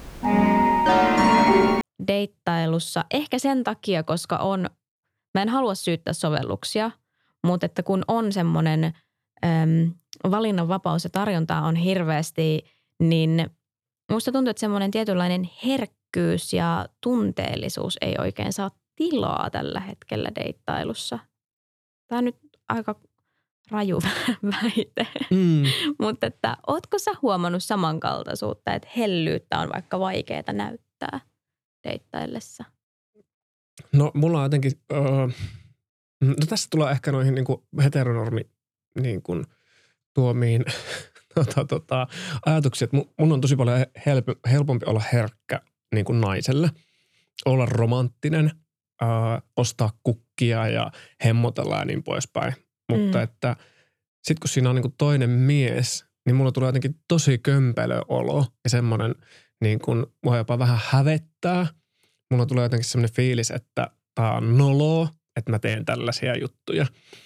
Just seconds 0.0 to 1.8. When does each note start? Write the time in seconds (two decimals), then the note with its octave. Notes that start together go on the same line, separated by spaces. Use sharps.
0.23 F#2 G#3 B3 G#5 A#5
0.86 D3 A3 A#3 D#4 F4 C#5 F#5
1.17 C2 G3 A#5 C#6 F6
1.47 F#4 G4 G5 C#7